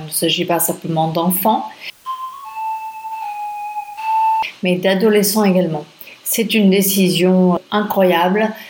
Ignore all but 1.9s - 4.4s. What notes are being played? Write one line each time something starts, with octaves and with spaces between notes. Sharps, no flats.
C6
C6
C#6
A5
A5
G#5
A5